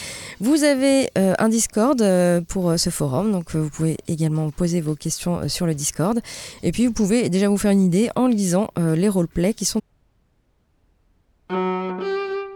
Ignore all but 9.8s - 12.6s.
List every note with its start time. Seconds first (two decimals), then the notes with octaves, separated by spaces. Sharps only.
11.49 F#3
12.02 G4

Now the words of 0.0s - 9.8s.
Vous avez euh, un Discord euh, pour euh, ce forum, donc vous pouvez également poser vos questions sur le Discord. Et puis vous pouvez déjà vous faire une idée en lisant les roleplays qui sont